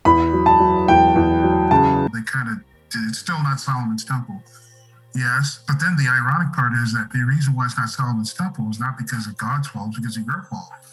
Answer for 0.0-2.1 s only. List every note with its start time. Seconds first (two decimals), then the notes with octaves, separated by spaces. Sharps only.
0.05 E2 B5
0.33 F#3
0.46 A5
0.60 F#3
0.88 E2 G5
1.16 E2
1.44 F#3
1.71 C#3 A5